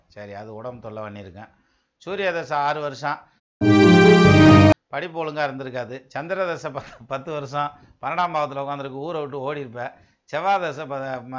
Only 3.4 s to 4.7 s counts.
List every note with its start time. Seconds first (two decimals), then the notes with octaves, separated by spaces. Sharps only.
3.61 G#2 G4 G5
3.82 F3
4.03 G#3
4.24 G1 D#4 D#5
4.46 G2